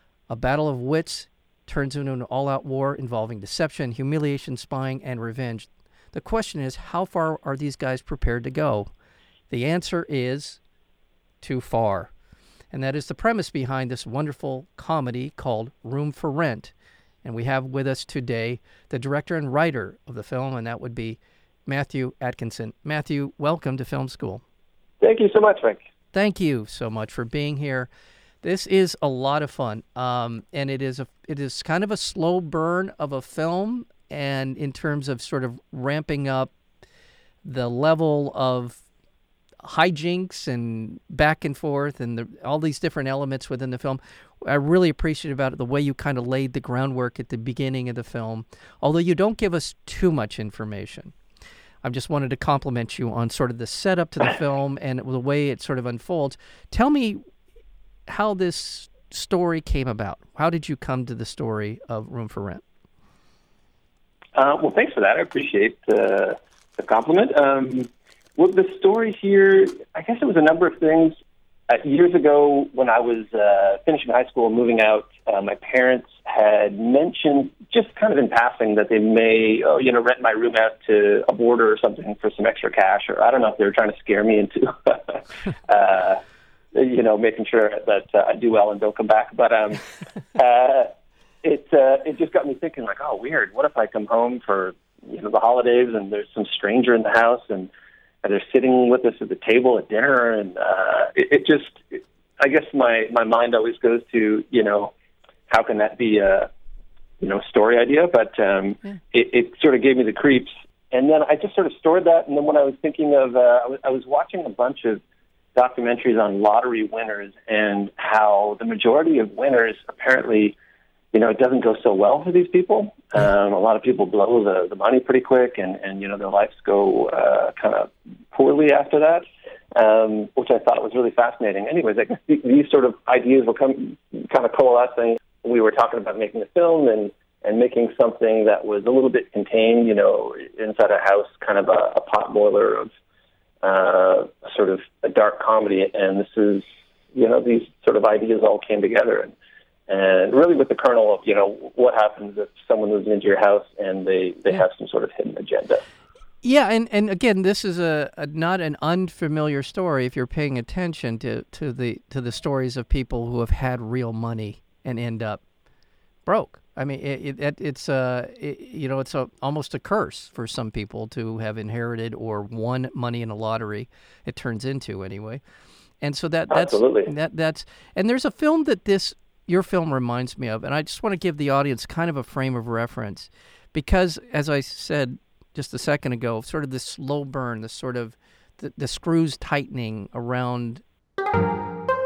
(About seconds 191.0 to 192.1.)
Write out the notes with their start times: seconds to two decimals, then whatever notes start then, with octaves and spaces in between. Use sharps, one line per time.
191.18 G4
191.26 G#4
191.33 G2 F3 A#4
191.89 C5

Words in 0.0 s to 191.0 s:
a battle of wits turns into an all-out war involving deception, humiliation, spying, and revenge. The question is, how far are these guys prepared to go? The answer is too far. And that is the premise behind this wonderful comedy called Room for Rent. And we have with us today the director and writer of the film, and that would be Matthew Atkinson. Matthew, welcome to Film School. Thank you so much, Frank. Thank you so much for being here. This is a lot of fun, um, and it is a it is kind of a slow burn of a film, and in terms of sort of ramping up the level of hijinks and back and forth and the, all these different elements within the film. I really appreciate about it the way you kind of laid the groundwork at the beginning of the film, although you don't give us too much information. I just wanted to compliment you on sort of the setup to the film and the way it sort of unfolds. Tell me how this story came about. How did you come to the story of Room for Rent? Uh, well, thanks for that. I appreciate the, the compliment. Um, well, the story here, I guess it was a number of things. Uh, years ago, when I was uh, finishing high school and moving out, uh, my parents had mentioned, just kind of in passing, that they may, oh, you know, rent my room out to a boarder or something for some extra cash, or I don't know if they were trying to scare me into, uh, you know, making sure that uh, I do well and don't come back. But um, uh, it uh, it just got me thinking, like, oh, weird. What if I come home for you know the holidays and there's some stranger in the house and they're sitting with us at the table at dinner, and uh, it, it just, it, I guess my my mind always goes to, you know, how can that be a, you know, story idea? But um, yeah. it, it sort of gave me the creeps, and then I just sort of stored that. And then when I was thinking of, uh, I, was, I was watching a bunch of documentaries on lottery winners and how the majority of winners apparently you know, it doesn't go so well for these people. Um, a lot of people blow the, the money pretty quick, and, and you know their lives go uh, kind of poorly after that, um, which I thought was really fascinating. Anyways, I guess these sort of ideas were come, kind of coalescing. We were talking about making a film and and making something that was a little bit contained, you know, inside a house, kind of a, a pot boiler of uh, sort of a dark comedy. And this is, you know, these sort of ideas all came together. And and really with the kernel of you know what happens if someone moves into your house and they they yeah. have some sort of hidden agenda. Yeah, and, and again, this is a, a, not an unfamiliar story if you're paying attention to, to the to the stories of people who have had real money and end up broke. I mean, it, it it's a it, you know it's a almost a curse for some people to have inherited or won money in a lottery. It turns into anyway, and so that that's Absolutely. that that's and there's a film that this your film reminds me of, and I just want to give the audience kind of a frame of reference, because as I said just a second ago, sort of this slow burn, the sort of the, the screws tightening around